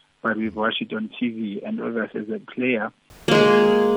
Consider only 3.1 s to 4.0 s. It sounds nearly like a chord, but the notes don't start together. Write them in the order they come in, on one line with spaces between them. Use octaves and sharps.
A#3 G#3 G#4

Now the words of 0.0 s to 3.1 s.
but we've watched it on TV. And obviously, as a player,